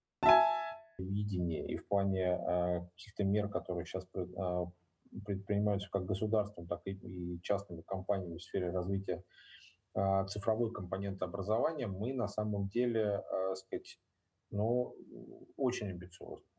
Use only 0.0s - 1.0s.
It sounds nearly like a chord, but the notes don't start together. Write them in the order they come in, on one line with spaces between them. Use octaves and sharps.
A5 E5 G#5